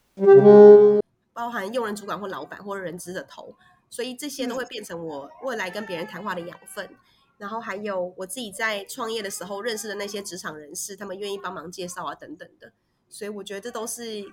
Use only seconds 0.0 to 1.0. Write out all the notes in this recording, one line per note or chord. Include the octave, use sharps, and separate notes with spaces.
G3
G4
C#3
G#3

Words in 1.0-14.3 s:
包含用人主管或老板或人资的头，所以这些都会变成我未来跟别人谈话的养分。嗯、然后还有我自己在创业的时候认识的那些职场人士，他们愿意帮忙介绍啊等等的，所以我觉得这都是